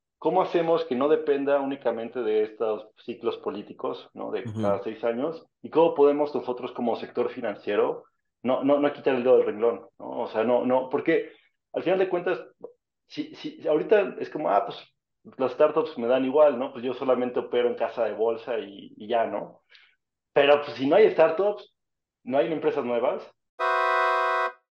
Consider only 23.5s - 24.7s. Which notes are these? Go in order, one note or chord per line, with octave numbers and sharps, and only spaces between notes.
F#4 B4 C5 E5 D#6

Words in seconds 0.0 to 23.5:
cómo hacemos que no dependa únicamente de estos ciclos políticos, ¿no? De cada Ujú. seis años, y cómo podemos nosotros como sector financiero no, no, no quitar el dedo del renglón, ¿no? O sea, no, no, porque al final de cuentas, si, si, ahorita es como, ah, pues las startups me dan igual, ¿no? Pues yo solamente opero en casa de bolsa y, y ya, ¿no? Pero pues si no hay startups, no hay empresas nuevas